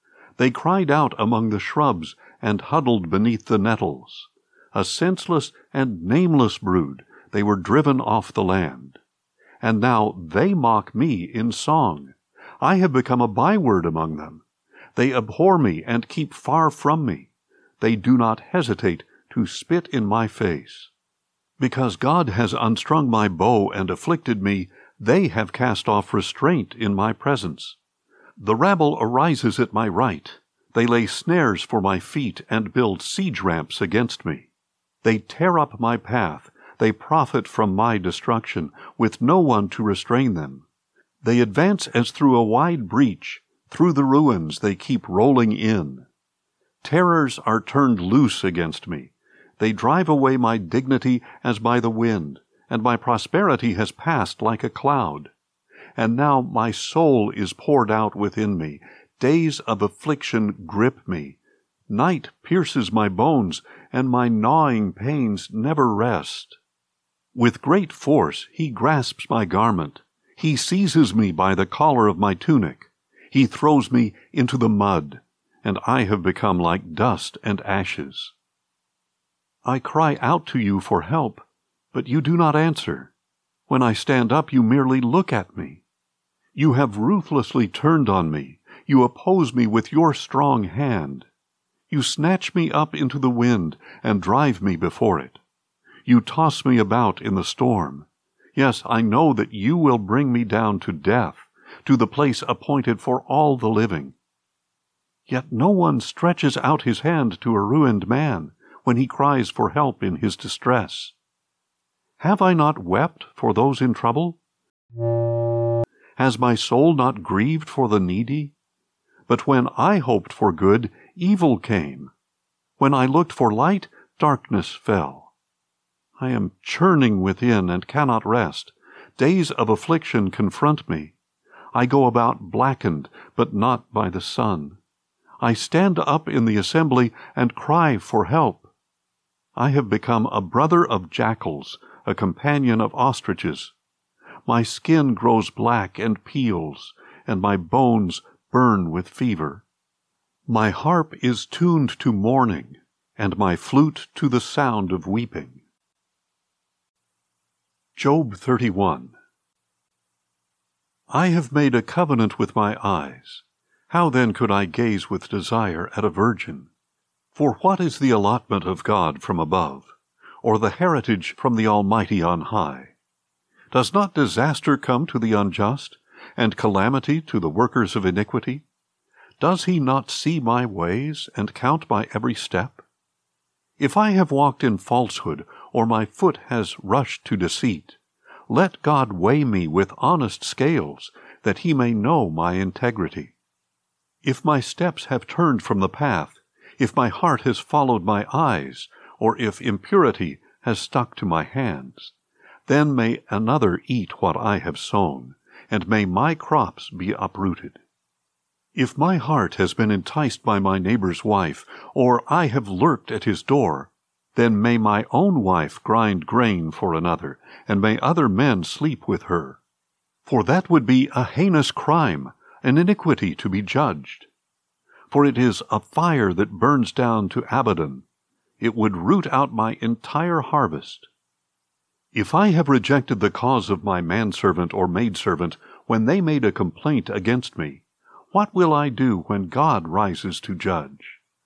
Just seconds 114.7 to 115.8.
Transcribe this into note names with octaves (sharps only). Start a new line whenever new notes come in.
A#2